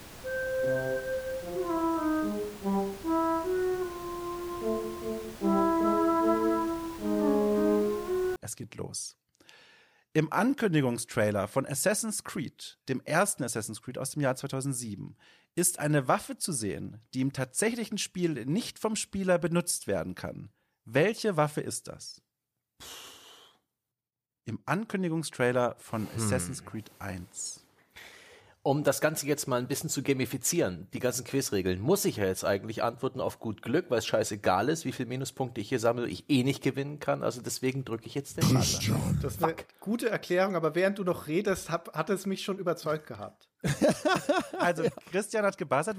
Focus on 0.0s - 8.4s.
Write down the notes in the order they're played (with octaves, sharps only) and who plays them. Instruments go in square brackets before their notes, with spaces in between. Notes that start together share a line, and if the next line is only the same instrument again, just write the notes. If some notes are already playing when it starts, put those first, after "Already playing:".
[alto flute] C5
[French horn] C3
F3
[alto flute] F#4
F4
E4
D#4
[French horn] G#3
G3
[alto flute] E4
F#4
F#4
F4
[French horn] A3
A3
[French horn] G3 [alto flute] E4
[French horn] G#3
A3
[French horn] G#3 [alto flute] D#4
[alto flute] D4
C#4
D#4
F4
F#4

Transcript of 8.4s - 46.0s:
Es geht los. Im Ankündigungstrailer von Assassin's Creed, dem ersten Assassin's Creed aus dem Jahr 2007, ist eine Waffe zu sehen, die im tatsächlichen Spiel nicht vom Spieler benutzt werden kann. Welche Waffe ist das? Im Ankündigungstrailer von Assassin's Creed 1. Um das Ganze jetzt mal ein bisschen zu gamifizieren, die ganzen Quizregeln, muss ich ja jetzt eigentlich antworten auf gut Glück, weil es scheißegal ist, wie viele Minuspunkte ich hier sammle, ich eh nicht gewinnen kann. Also deswegen drücke ich jetzt den. Christian, Das ist eine gute Erklärung, aber während du noch redest, hab, hat es mich schon überzeugt gehabt. Also, Christian hat gebuzzert.